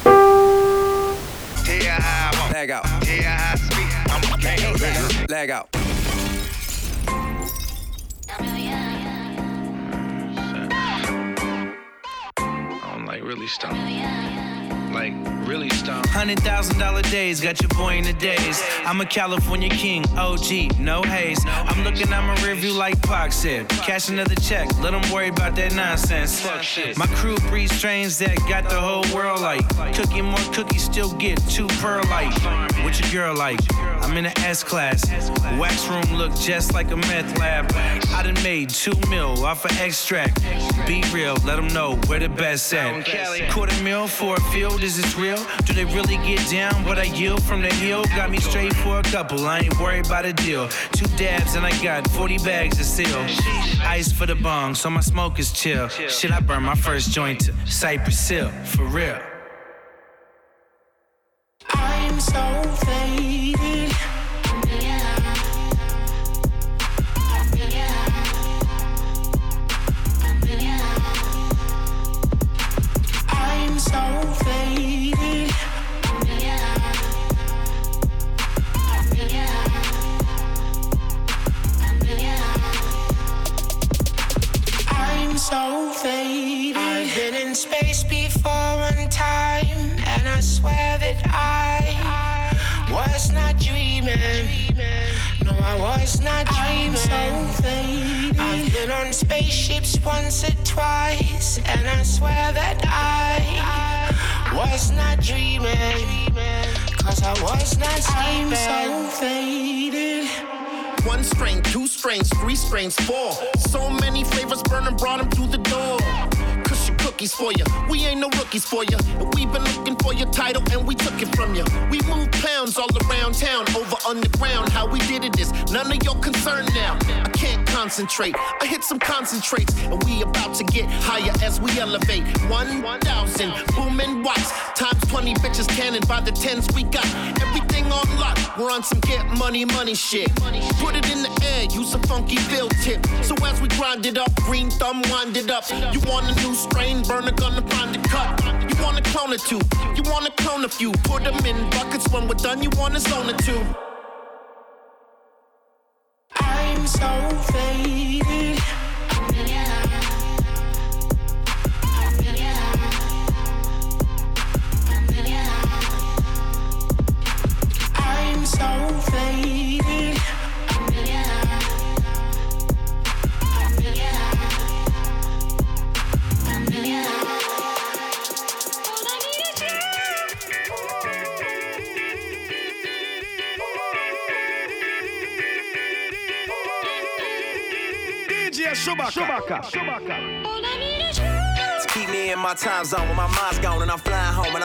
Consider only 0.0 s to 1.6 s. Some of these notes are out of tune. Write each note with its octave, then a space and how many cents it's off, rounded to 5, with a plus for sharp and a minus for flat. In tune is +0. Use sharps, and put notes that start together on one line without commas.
G4 +10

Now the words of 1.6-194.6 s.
Tell how I walk, Leg out. Tell how I speak, I'm a king. Leg out. Really stoned. Like really stoned. Hundred thousand dollar days, got your boy in the days. I'm a California king, OG, no haze. I'm looking at my review like Pac said. Cash another check, let them worry about that nonsense. My crew breeds strains that got the whole world like. Cookie more cookies, still get two perlite. What your girl like? I'm in the S class. Wax room look just like a meth lab. I done made two mil off of extract. Be real, let them know where the best at. Quarter mil for a field, is this real? Do they really get down what I yield from the hill? Got me straight for a couple, I ain't worried about a deal. Two dabs and I got 40 bags of seal. Ice for the bong, so my smoke is chill. Shit, I burn my first joint to Cypress Hill, for real. I'm so faded. Space before one time, and I swear that I was not dreaming. No, I was not dreaming. I'm so faded. I've been on spaceships once or twice, and I swear that I was not dreaming. Cause I was not dreaming. I'm so faded. One strain, two strains, three strains, four. So many flavors, burning, brought them through the door. Cookies for you. We ain't no rookies for you. We've been looking for your title and we took it from you. We moved pounds all around town, over underground. How we did it is none of your concern now. I can't concentrate. I hit some concentrates and we about to get higher as we elevate. 1,000 booming watts times 20 bitches cannon by the tens we got. Everything on lock. We're on some get money, money shit. Put it in the air, use a funky bill tip. So as we grind it up, green thumb wind it up. You want a new strain, burner gonna find a cut. You wanna clone a two, you wanna clone a few. Put them in buckets when we're done, you wanna zone a two. I'm so faded. DJ Chewbacca. Keep me in my time zone when my mind's gone and I'm flying home and